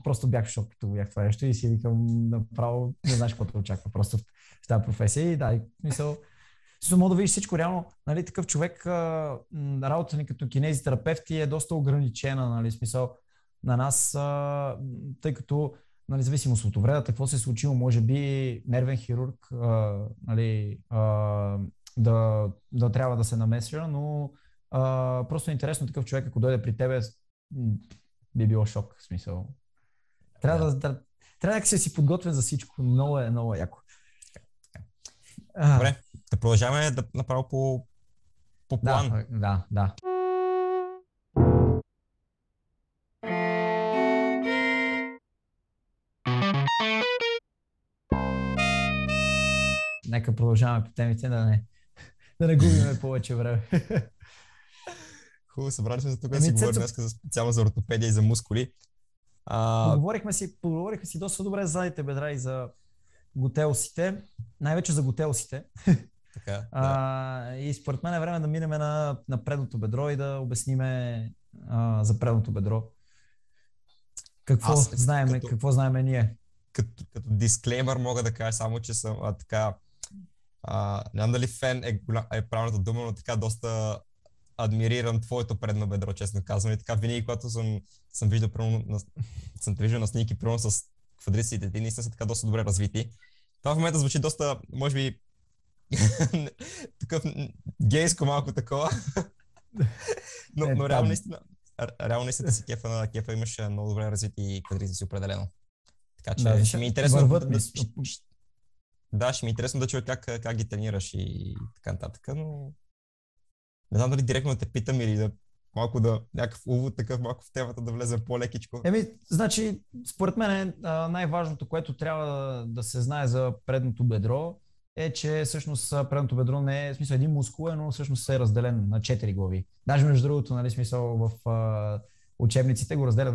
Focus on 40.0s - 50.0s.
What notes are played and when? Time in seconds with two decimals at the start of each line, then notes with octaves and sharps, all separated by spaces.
40.05 F#4
41.37 F1 A#2 E3
43.24 F3 A3
43.93 C4 F#4 E5
44.44 A#4 C5
46.27 B2
46.41 G3
46.54 C#3
46.67 A#5
46.80 A3
47.01 B4
47.21 A#4
48.11 C2 C5
48.57 D#5 F5
49.09 D#5 E7